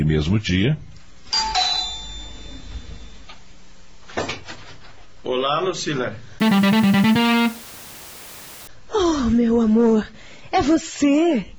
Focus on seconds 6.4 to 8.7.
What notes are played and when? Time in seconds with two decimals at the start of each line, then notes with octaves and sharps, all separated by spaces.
6.41 A3
6.51 G3
6.63 G3
6.73 A3
6.83 G3
6.94 G3
7.04 A3
7.16 A#3